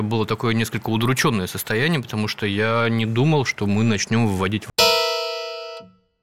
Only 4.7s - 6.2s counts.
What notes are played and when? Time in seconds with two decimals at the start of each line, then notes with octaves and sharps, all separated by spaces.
4.79 A#4 B4 E5